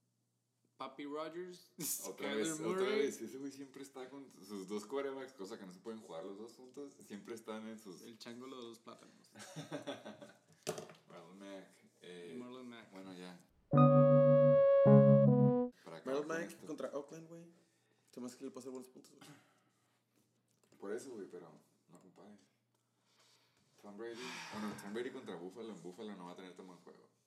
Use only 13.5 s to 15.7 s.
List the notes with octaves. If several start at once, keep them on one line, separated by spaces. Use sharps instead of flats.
D3 B3 C#5 D#6
C#3 G#3
B3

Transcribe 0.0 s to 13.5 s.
Papi Rogers. Otra vez, otra vez. Ese güey siempre está con sus dos quarterbacks, cosa que no se pueden jugar los dos juntos. Siempre están en sus. El changulo de los plátanos. Marlon Mack. Eh, Y Marlon Mack. Bueno, ya.